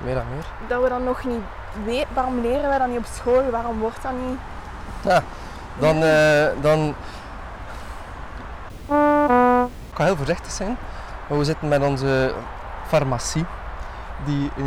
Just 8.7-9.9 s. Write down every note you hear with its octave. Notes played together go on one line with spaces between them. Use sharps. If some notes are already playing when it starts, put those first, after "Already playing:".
D4
B3